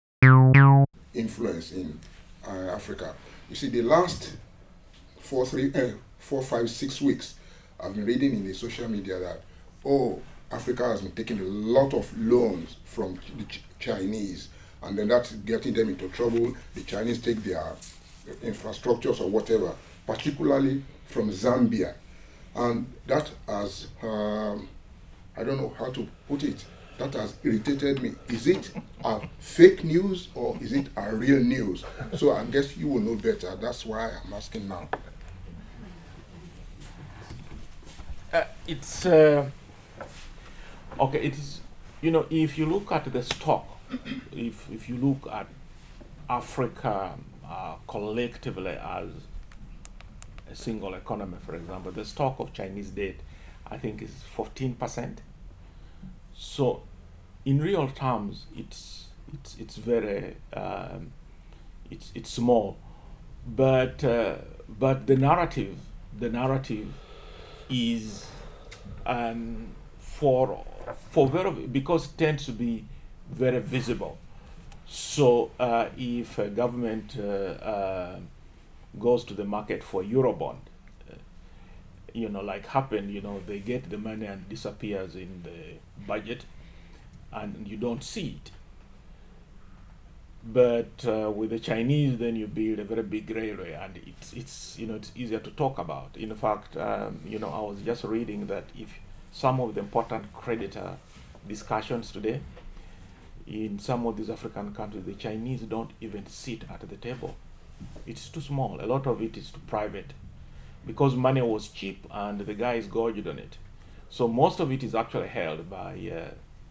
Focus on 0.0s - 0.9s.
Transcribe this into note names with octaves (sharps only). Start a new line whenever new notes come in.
C3
C#3